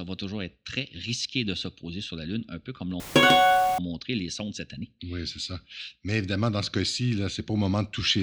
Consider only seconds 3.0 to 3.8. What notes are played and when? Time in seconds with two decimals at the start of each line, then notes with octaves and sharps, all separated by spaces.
3.16 C#5
3.23 F#5
3.30 C#6